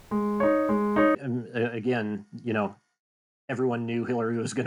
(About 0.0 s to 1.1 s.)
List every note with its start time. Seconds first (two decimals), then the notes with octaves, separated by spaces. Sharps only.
0.11 G#3
0.40 D#4 C#5
0.69 G#3
0.96 D#4 C#5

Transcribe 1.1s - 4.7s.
um, again, you know, everyone knew Hillary was going